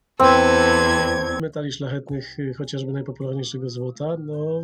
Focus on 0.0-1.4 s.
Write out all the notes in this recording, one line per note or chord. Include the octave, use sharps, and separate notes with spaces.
E2 C4 A4 B4 G#6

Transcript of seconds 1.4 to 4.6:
metali szlachetnych, e, chociażby najpopularniejszego złota, no